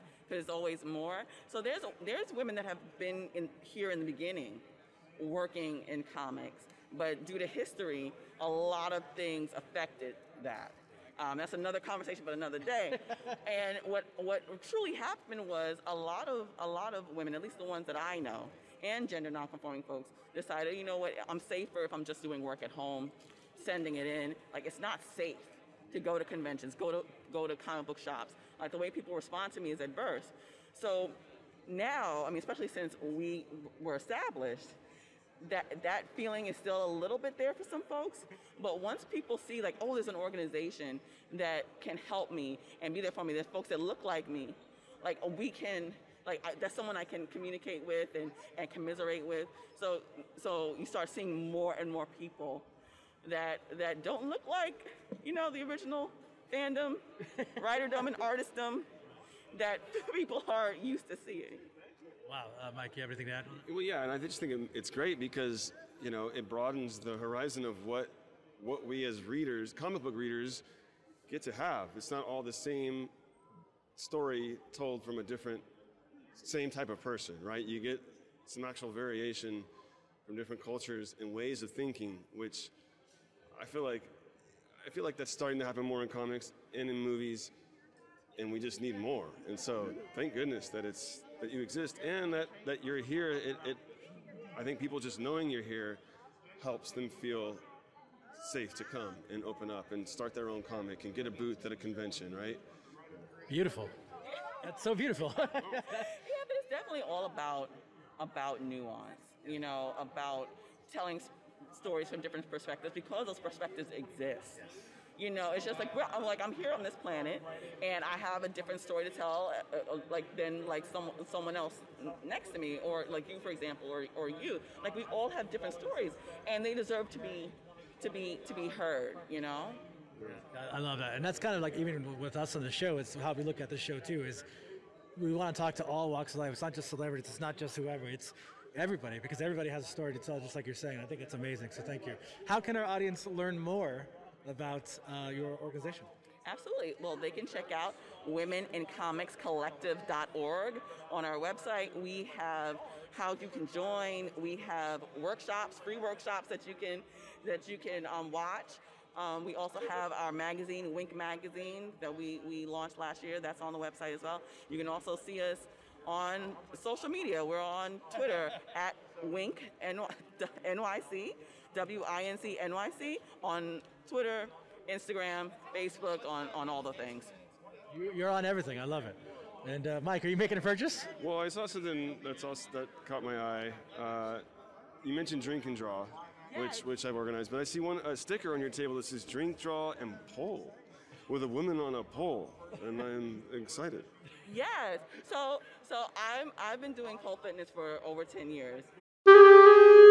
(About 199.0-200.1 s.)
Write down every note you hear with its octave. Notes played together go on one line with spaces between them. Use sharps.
G4
G#4
G4
G#4